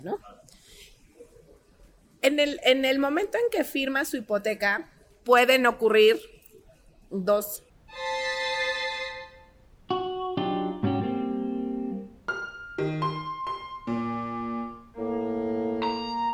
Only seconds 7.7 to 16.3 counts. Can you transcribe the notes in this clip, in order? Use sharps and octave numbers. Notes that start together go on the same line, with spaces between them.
C5 A5 D#6 A6 B6 C7
F#4
F#3 D4 D#4 F4 G4
G#2 G3 C#4 F#4 G4
G3 A#3 C4
F6
D#3
C6
C6
A#2
A2 A#3
A#5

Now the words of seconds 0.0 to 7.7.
¿no? En el, en el momento en que firma su hipoteca, pueden ocurrir dos,